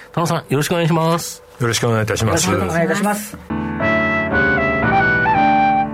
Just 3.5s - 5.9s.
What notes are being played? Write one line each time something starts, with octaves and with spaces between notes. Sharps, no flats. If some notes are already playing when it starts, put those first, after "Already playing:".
Already playing: E2 D3 A3
F#2 D3 A3 C#4 E4 E5
E1 D2 C#3 G3 C#4 F#5
E5
B1 A2 E3 G3 B3 F#5
G5
F#5
A5
D3 A3 D4 G5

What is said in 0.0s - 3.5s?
田野さん、よろしくお願いします。よろしくお願いいたします。よろしくお願いいたします。